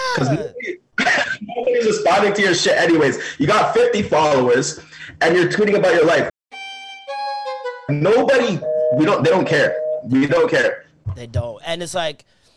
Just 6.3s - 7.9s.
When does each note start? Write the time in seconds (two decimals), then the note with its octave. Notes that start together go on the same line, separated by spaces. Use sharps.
6.52 G5
7.08 C#5 G#5
7.26 C#5
7.45 C5
7.63 B4